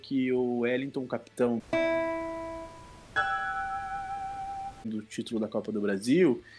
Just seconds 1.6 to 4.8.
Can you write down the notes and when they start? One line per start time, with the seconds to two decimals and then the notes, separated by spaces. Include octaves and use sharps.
1.73 E4
3.16 G5 E6 F#6 G#6